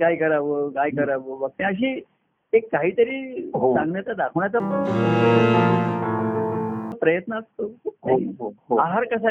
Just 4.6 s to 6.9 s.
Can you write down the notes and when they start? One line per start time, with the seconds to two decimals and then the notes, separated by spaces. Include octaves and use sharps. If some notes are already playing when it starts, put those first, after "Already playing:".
Already playing: E3 G3
4.70 C#4
4.87 A#2 G3
5.03 E3
5.21 A#3
5.36 A3
5.54 F3
5.70 F3
5.85 F3
6.02 A2
6.19 A2
6.35 A3
6.52 A3
6.69 A2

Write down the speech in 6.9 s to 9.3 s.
प्रयत्न असतो. हो आहार कसा